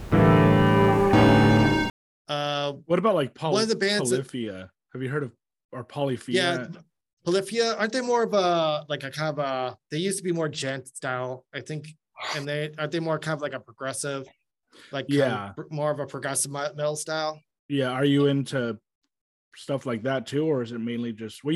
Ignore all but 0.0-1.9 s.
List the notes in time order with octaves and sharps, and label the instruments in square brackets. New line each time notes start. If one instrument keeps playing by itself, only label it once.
[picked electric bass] A2 [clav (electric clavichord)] D3 E3 A#3 [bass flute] G3
[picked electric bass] A2 D3 [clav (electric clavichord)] B3 C#4 [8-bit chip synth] D#4